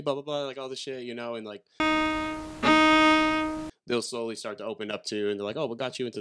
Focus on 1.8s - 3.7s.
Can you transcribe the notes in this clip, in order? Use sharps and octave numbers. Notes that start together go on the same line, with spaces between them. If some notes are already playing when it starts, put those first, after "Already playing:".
Already playing: D#4
D#4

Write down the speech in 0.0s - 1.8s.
Blah blah blah like all this shit you know and like